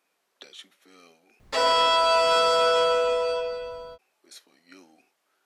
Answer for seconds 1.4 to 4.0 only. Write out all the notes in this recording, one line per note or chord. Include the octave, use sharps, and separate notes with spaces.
B4 E5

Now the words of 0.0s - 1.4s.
that you feel